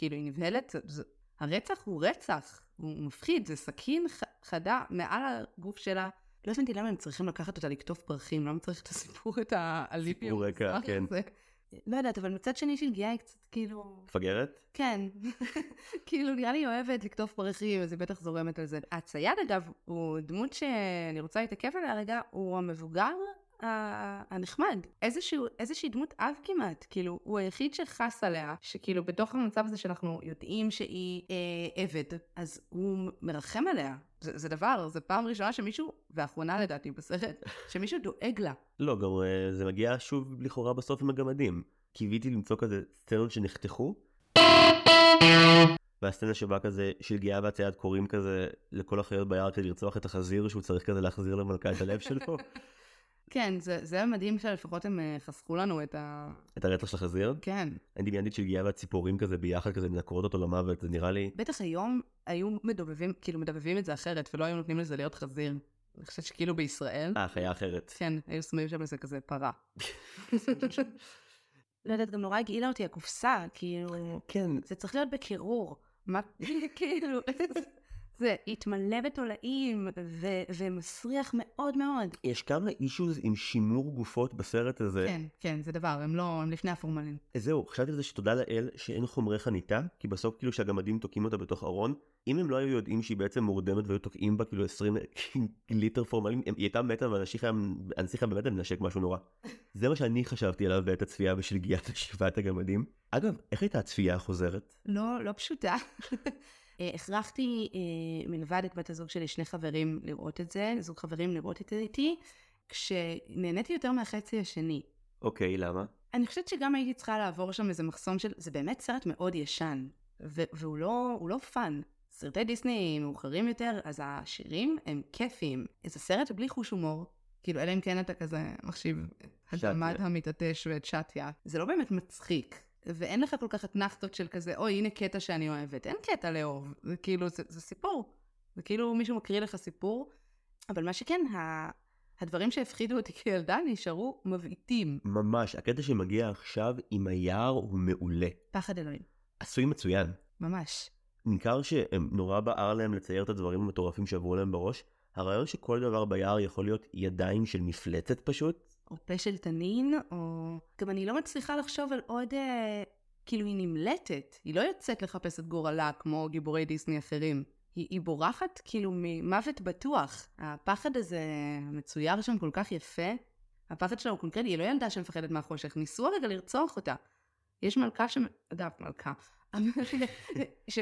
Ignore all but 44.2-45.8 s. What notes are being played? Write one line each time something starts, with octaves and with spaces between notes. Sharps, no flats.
E4 F4
E4
E3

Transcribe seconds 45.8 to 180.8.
והסצנה שבה כזה של גיאה והצייד קוראים כזה לכל החיות ביער כדי לרצוח את החזיר שהוא צריך כזה להחזיר למלכה את הלב שלו. כן, זה, זה מדהים שלפחות הם אה, חסכו לנו את ה... את הרצח של החזיר. כן. אני דמיינתי של גיאה והציפורים כזה ביחד כזה מנקרות אותו למוות, זה נראה לי... בטח היום היו מדובבים, כאילו מדבבים את זה אחרת, ולא היו נותנים לזה להיות חזיר. אני חושבת שכאילו בישראל, אה, חיה אחרת. כן, היו שמים שם איזה כזה פרה. לא יודעת, גם נורא הגעילה אותי הקופסה, כאילו, כן, זה צריך להיות בקירור. מה, כאילו, זה התמלא בתולעים, ו- ומסריח מאוד מאוד. יש כמה אישוז עם שימור גופות בסרט הזה. כן, כן, זה דבר, הם לא, הם לפני הפורמלין. זהו, חשבתי על זה שתודה לאל שאין חומרי חניתה, כי בסוף כאילו שהגמדים תוקעים אותה בתוך ארון, אם הם לא היו יודעים שהיא בעצם מורדמת והיו תוקעים בה כאילו 20 ליטר פורמלין, היא הייתה מתה והנסיך היה באמת מנשק משהו נורא. זה מה שאני חשבתי עליו בעת הצפייה בשל גיית שבעת הגמדים. אגב, איך הייתה הצפייה החוזרת? לא, לא פשוטה. אה, הכרחתי אה, מלבד את בת הזוג שלי שני חברים לראות את זה, זוג חברים לראות את זה איתי, כשנהניתי יותר מהחצי השני. אוקיי, למה? אני חושבת שגם הייתי צריכה לעבור שם איזה מחסום של... זה באמת סרט מאוד ישן, ו- והוא לא, לא fun. סרטי דיסני מאוחרים יותר, אז השירים הם כיפיים. איזה סרט בלי חוש הומור. כאילו, אלא אם כן אתה כזה מחשיב את. הגמד המתעטש ואת שטותי. זה לא באמת מצחיק. ואין לך כל כך אתנחתות של כזה, אוי, הנה קטע שאני אוהבת. אין קטע לאהוב. זה כאילו, זה, זה סיפור. זה כאילו מישהו מקריא לך סיפור. אבל מה שכן, ה... הדברים שהפחידו אותי כילדה נשארו מבעיטים. ממש, הקטע שמגיע עכשיו עם היער הוא מעולה. פחד אלוהים. עשוי מצוין. ממש. ניכר שהם נורא בער להם לצייר את הדברים המטורפים שעברו להם בראש. הרעיון שכל דבר ביער יכול להיות ידיים של מפלצת פשוט, או פה של תנין, או... גם אני לא מצליחה לחשוב על עוד... אה, כאילו, היא נמלטת. היא לא יוצאת לחפש את גורלה כמו גיבורי דיסני אחרים. היא, היא בורחת כאילו ממוות בטוח. הפחד הזה מצויר שם כל כך יפה. הפחד שלה הוא קונקרטי, היא לא ילדה שמפחדת מהחושך. ניסו הרגע לרצוח אותה. יש מלכה ש... אגב, מלכה. ש...